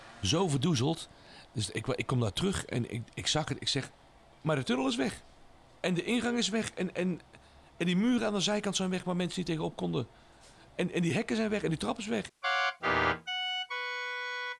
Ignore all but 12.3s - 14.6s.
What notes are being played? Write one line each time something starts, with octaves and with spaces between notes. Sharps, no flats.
C#5 F5 F#5 C6 D6
E2 A#2 B3 D#4 G4 F5
F#5 F#6
B4 C#6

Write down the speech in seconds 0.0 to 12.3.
Zo verdoezeld. Dus ik, ik kom daar terug en ik, ik zag het. Ik zeg, maar de tunnel is weg. En de ingang is weg. En, en, en die muren aan de zijkant zijn weg waar mensen niet tegenop konden. En, en die hekken zijn weg en die trap is weg.